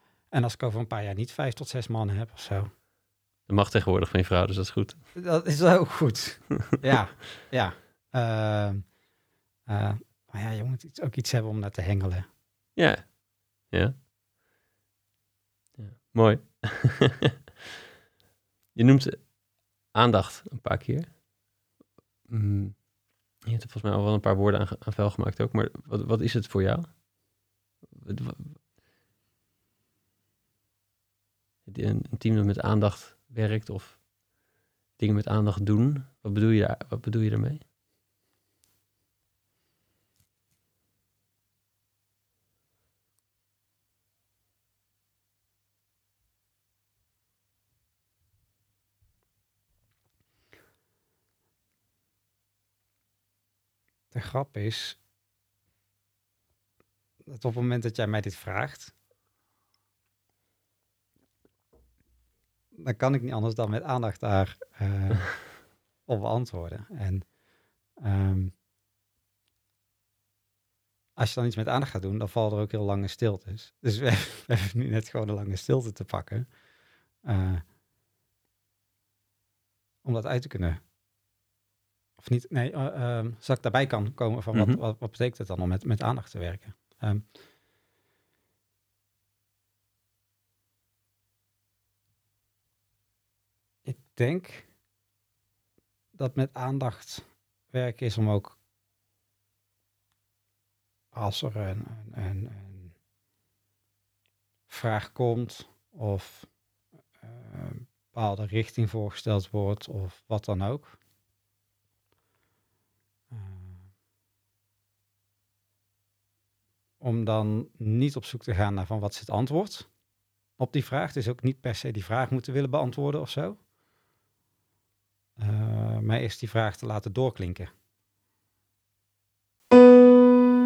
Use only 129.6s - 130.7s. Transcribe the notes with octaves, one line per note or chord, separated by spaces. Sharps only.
B3 B4